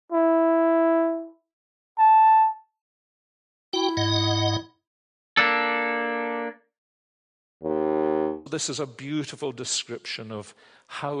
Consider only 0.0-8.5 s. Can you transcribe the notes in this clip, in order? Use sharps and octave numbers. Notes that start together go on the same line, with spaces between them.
E4
A5
E4 F#4 G5
G#2 D#5 F#5
A#3 D4 A4
D#2